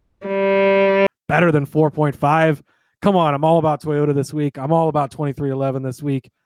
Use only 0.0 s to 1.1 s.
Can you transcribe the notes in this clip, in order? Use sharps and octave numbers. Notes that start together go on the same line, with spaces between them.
G3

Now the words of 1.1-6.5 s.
better than 4.5. Come on, I'm all about Toyota this week. I'm all about 23XI this week.